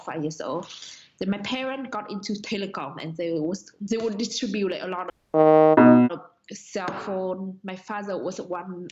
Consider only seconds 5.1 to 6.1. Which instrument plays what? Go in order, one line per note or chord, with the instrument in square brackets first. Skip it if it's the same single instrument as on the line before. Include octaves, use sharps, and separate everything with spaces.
[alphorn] D#3
[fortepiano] B2 [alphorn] D#4